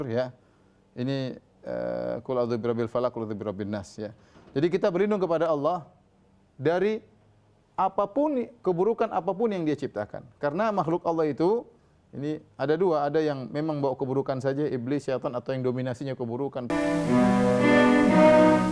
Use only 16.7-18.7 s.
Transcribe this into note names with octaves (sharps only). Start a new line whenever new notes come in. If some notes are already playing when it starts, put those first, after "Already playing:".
Already playing: E3 D4
B2 G3 B3
B2 G#3 B3 D4
A#2 F#3 B3 D#4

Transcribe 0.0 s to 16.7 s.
Ya, ini kul a'udzu birabbil falaq, kul birabbin nas. Ya. Jadi kita berlindung kepada Allah dari apa pun keburukan apa pun yang dia ciptakan. Karena makhluk Allah itu ini ada dua, ada yang memang bawa keburukan saja, iblis, syaitan atau yang dominasinya keburukan,